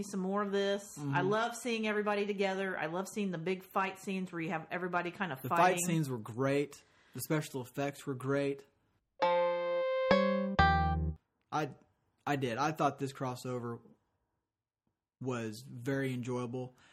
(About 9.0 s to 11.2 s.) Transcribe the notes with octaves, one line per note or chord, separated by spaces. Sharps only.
F3 C5
G3 C#5
D#2 F3 G4